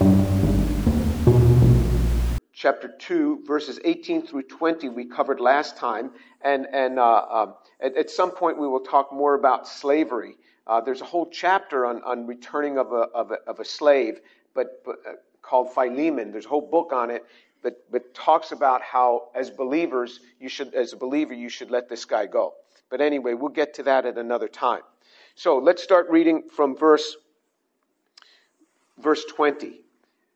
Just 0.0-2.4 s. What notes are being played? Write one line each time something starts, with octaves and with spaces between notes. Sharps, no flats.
G2
G#1
D#2
B2
A#1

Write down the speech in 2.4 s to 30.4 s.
chapter 2, verses 18 through 20, we covered last time. And, and uh, uh, at, at, some point, we will talk more about slavery. Uh, there's a whole chapter on, on returning of a, of a, of a slave, but, but uh, called Philemon. There's a whole book on it. But, talks about how, as believers, you should, as a believer, you should let this guy go. But anyway, we'll get to that at another time. So let's start reading from verse, verse 20.